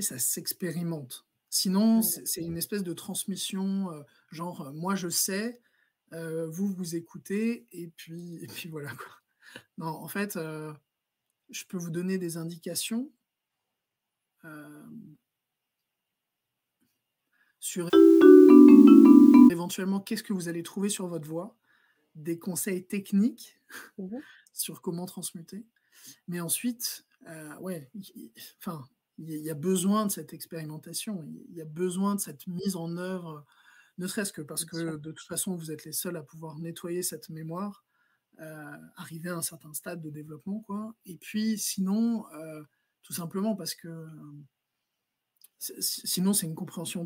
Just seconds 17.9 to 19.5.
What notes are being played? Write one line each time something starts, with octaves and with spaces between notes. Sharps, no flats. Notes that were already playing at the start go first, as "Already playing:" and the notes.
E4 G4
D4 F#4
B3 D4
A3 C#4
C#4 E4
B3 D4
B3 D4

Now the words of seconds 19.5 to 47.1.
éventuellement qu'est-ce que vous allez trouver sur votre voie, des conseils techniques mhm. sur comment transmuter. Mais ensuite, euh, ouais, enfin, il y, a besoin de cette expérimentation, il y a besoin de cette mise en œuvre, ne serait-ce que parce que de toute façon, vous êtes les seuls à pouvoir nettoyer cette mémoire euh, arriver à un certain stade de développement, quoi. Et puis, sinon, euh, tout simplement parce que sinon, c'est une compréhension